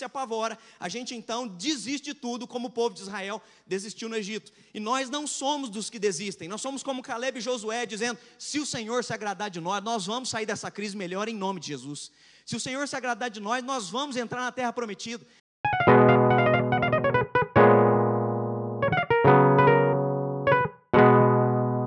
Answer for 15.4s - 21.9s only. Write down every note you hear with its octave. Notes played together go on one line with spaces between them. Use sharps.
G#5
F#5
F5
B2 G#3 B3 D#5
F5
F#5
F5
D#5
F5
F#5
F5
D#5
C#5
B4
B4
A#2 G#3 B3 C#5
C#5
F#5
F5
A#4
C#3 F#3 B3
B4
A#4
C#5
B4
B2 G#3 B3 F#5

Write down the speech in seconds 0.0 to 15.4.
apavora, a gente então desiste de tudo, como o povo de Israel desistiu no Egito. E nós não somos dos que desistem, nós somos como Caleb e Josué, dizendo: se o Senhor se agradar de nós, nós vamos sair dessa crise melhor em nome de Jesus. Se o Senhor se agradar de nós, nós vamos entrar na terra prometida.